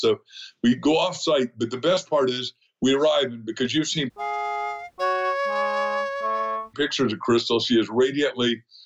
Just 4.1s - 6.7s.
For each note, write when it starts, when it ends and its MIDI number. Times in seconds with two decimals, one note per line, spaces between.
4.18 4.78 68
4.18 4.86 77
4.99 5.30 66
4.99 6.54 73
5.48 6.00 56
6.22 6.61 57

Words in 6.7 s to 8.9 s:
pictures of crystal she is radiantly